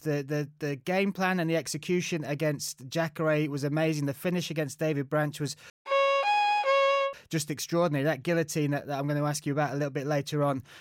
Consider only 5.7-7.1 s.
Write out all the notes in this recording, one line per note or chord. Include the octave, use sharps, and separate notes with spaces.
C#5
G#5
C#5